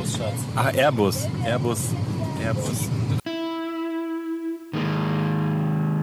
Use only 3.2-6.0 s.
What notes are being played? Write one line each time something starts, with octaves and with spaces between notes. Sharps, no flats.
E4
D#3 G#3 A#3